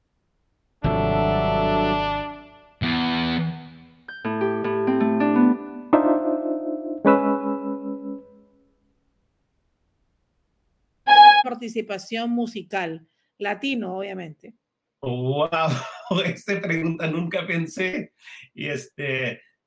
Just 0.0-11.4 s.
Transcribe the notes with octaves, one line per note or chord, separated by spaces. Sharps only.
G#1 G2 C3 F3 F#3 D4 A4 E5
E2
G6
A2
G4
A2
C4
A3
D4
B3
D4 D#4 F4 C5 E5
G#3 C#4 B4 E6
G#5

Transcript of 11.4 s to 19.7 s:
participación musical? Latino, obviamente. Wow, esta pregunta nunca pensé. Y este,